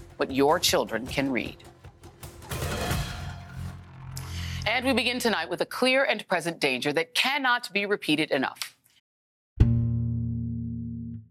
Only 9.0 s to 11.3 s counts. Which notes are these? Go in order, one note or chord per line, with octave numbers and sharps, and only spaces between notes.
E2 A#2